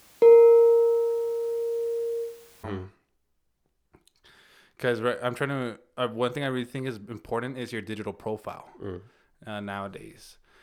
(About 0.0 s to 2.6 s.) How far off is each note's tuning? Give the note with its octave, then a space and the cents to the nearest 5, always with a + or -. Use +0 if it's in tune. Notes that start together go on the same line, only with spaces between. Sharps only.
A#4 -5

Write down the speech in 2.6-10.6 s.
um because i'm trying to uh, one thing i really think is important is your digital profile Mm. uh, nowadays